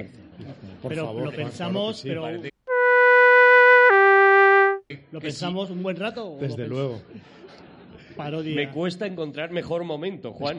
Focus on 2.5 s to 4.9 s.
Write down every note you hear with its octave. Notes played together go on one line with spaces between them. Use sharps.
B4
G4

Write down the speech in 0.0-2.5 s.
parece? Por pero favor, lo pensamos, claro que sí.